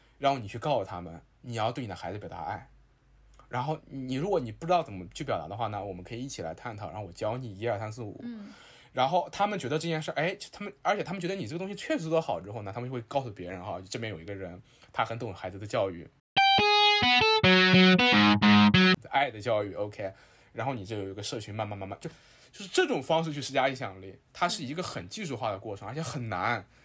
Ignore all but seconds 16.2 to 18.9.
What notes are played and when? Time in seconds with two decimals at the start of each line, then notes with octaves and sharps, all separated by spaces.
16.37 G5
16.59 G#4
17.03 B3
17.21 A4
17.44 F#3
17.74 F#3
17.99 B3
18.13 G#2
18.42 G#2
18.74 F#3